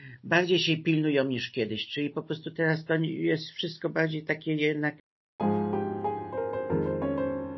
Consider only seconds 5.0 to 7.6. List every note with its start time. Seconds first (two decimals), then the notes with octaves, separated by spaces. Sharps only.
5.40 G#2 F3 G#3 G#4 G#5
5.73 G4 G5
6.04 G#4 G#5
6.32 C5
6.37 A#4
6.53 C5
6.70 F2 D#3 G#3 A#4
6.86 C5
7.02 C#4 C#5
7.18 C5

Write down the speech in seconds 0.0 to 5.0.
bardziej się pilnują niż kiedyś, czyli po prostu teraz to jest wszystko bardziej takie jednak